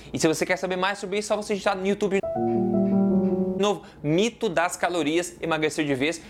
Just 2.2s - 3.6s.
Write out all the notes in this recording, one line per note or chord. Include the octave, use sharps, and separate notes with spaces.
E5
A#2 F#5
G3
G3 E5
G3
F#3
F#3